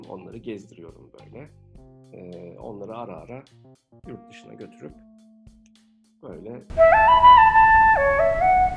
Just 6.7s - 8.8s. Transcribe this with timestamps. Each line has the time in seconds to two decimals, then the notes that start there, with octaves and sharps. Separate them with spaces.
6.78 E5
6.93 A5
7.08 B5
7.22 B5
7.38 A5
7.53 A5
7.96 C#5
8.19 E5
8.41 F#5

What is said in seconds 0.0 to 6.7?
Onları gezdiriyorum böyle. Ee, onları ara ara yurt dışına götürüp böyle